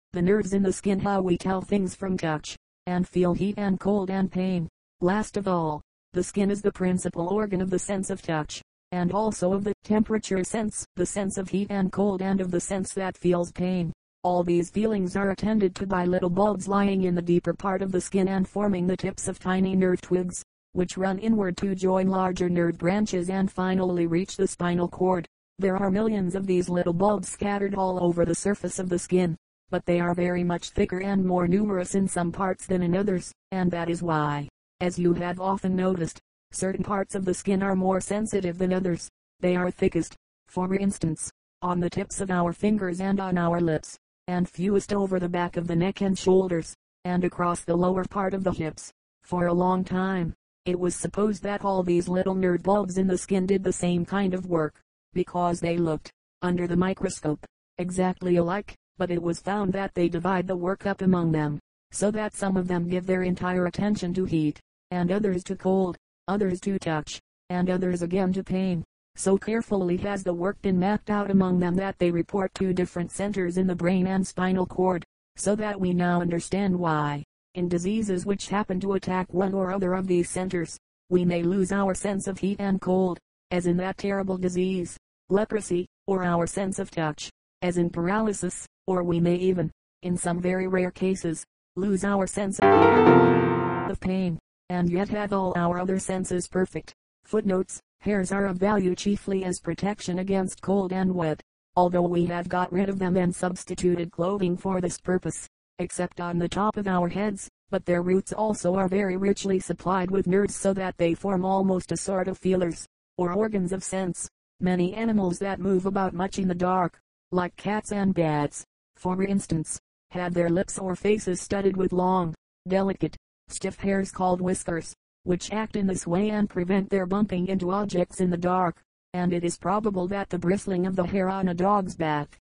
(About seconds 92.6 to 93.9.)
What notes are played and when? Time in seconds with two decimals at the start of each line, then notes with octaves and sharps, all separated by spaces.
92.62 G2 G4
92.72 E3 A4
92.82 A#4
92.92 E2 A4
93.06 C3 F3 A#4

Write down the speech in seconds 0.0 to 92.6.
The nerves in the skin how we tell things from touch, and feel heat and cold and pain. Last of all, the skin is the principal organ of the sense of touch and also of the temperature sense, the sense of heat and cold and of the sense that feels pain. All these feelings are attended to by little bulbs lying in the deeper part of the skin and forming the tips of tiny nerve twigs, which run inward to join larger nerve branches and finally reach the spinal cord. There are millions of these little bulbs scattered all over the surface of the skin, but they are very much thicker and more numerous in some parts than in others, and that is why, as you have often noticed, Certain parts of the skin are more sensitive than others. They are thickest, for instance, on the tips of our fingers and on our lips, and fewest over the back of the neck and shoulders, and across the lower part of the hips. For a long time, it was supposed that all these little nerve bulbs in the skin did the same kind of work, because they looked, under the microscope, exactly alike, but it was found that they divide the work up among them, so that some of them give their entire attention to heat, and others to cold others to touch, and others again to pain. So carefully has the work been mapped out among them that they report to different centers in the brain and spinal cord, so that we now understand why, in diseases which happen to attack one or other of these centers, we may lose our sense of heat and cold, as in that terrible disease, leprosy, or our sense of touch, as in paralysis, or we may even, in some very rare cases, lose our sense